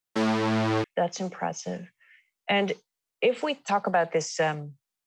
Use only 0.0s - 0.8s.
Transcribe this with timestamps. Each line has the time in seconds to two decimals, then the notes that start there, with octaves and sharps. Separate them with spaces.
0.16 A2